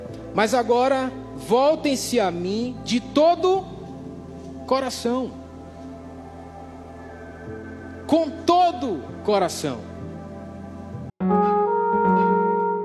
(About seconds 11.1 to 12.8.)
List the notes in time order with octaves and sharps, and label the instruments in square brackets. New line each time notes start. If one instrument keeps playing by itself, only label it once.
[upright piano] F#3
[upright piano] G#3 [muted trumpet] G#4
[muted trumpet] A#4
[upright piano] G#3
F#3
G#3
G#3